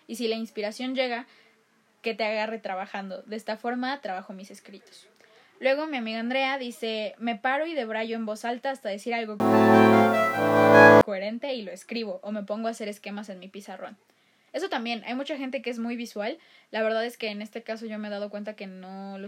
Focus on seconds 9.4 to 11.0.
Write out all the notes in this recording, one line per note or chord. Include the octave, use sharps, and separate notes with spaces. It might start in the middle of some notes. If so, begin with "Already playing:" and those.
Already playing: A2 F#3 A3 C4
A5
G5
F5
E5
A2 E3 A3 D4 G5
G5
G#5